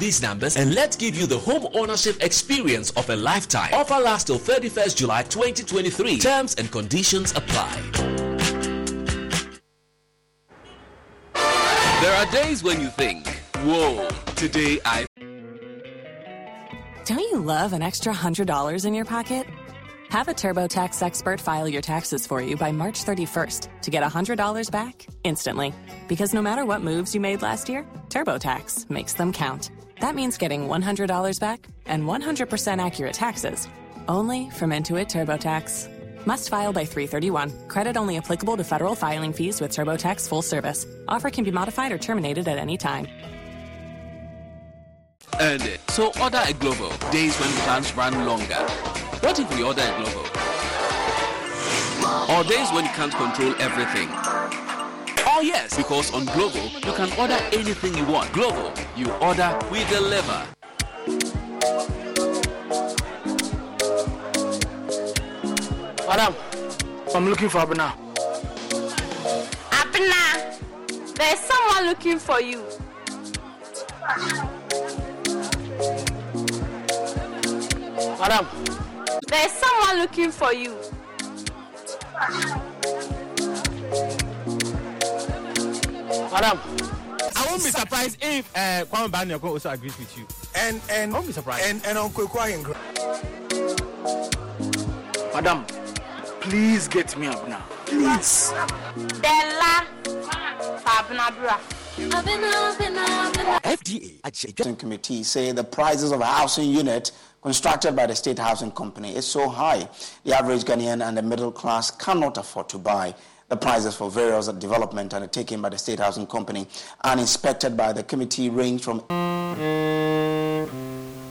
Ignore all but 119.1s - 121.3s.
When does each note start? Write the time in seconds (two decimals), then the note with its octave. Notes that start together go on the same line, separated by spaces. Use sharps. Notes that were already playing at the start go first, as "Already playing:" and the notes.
Already playing: F3
119.57 D#3
120.68 C3